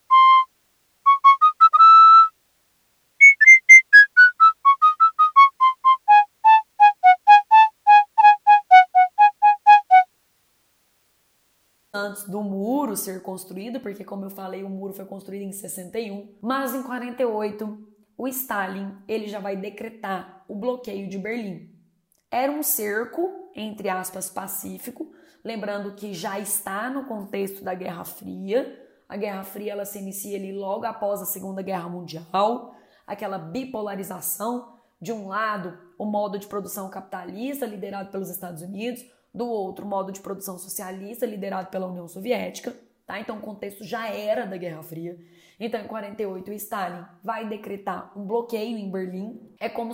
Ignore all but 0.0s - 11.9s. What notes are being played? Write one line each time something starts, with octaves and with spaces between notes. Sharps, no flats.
C6
C#6
C#6
D#6
E6
D#6
E6
C#7
A6
C7
C7
G#6
F#6
E6
C#6
D#6
E6
D#6
C#6
C6
C6
G#5
A5
G#5
F#5
G#5
A5
G#5
A5
G#5
G#5
F#5
F#5
G#5
G#5
G#5
F#5